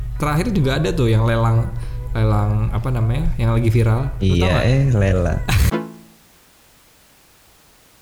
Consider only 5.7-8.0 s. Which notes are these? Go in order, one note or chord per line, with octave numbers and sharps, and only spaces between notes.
E3 A3 C#4 F4 B4